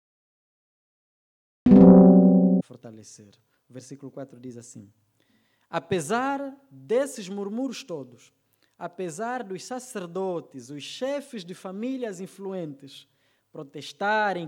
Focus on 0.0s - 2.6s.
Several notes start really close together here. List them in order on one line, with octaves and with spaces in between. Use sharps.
B3 G3 C4 F#3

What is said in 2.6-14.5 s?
fortalecer. O versículo 4 diz assim: Apesar desses murmúrios todos, apesar dos sacerdotes, os chefes de famílias influentes protestarem,